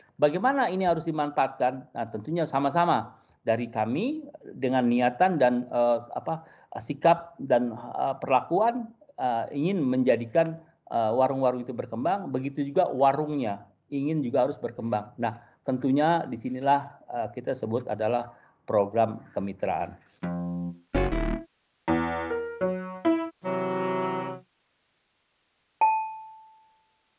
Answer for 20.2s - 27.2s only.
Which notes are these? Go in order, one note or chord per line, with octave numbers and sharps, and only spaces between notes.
F2
F#1 C#4 F4 F#4
D#1 E4
E2
A#4
F#3
E4
C3 E3 F#3
A5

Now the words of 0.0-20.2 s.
Bagaimana ini harus dimanfaatkan? Nah, tentunya sama-sama dari kami dengan niatan dan uh, apa sikap dan uh, perlakuan uh, ingin menjadikan warung-warung uh, itu berkembang, begitu juga warungnya ingin juga harus berkembang. Nah, tentunya di sinilah uh, kita sebut adalah program kemitraan.